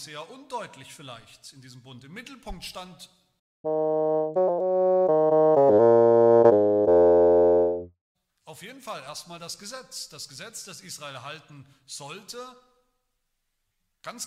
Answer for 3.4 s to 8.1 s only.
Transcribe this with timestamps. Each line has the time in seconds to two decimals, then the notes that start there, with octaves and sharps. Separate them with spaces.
3.65 D#3
4.36 F#3
4.48 F3
4.59 F#3
5.08 D#3
5.31 D#3
5.56 C#3
5.70 G#2
5.79 A#2
6.45 A#2
6.51 G#2
6.87 F2